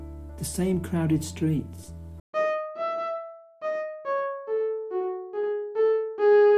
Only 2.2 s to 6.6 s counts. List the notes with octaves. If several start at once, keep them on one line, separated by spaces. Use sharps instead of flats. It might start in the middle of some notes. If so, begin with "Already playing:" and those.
D#5
E5
D#5
C#5
A4
F#4
G#4
A4
G#4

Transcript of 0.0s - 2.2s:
the same crowded streets,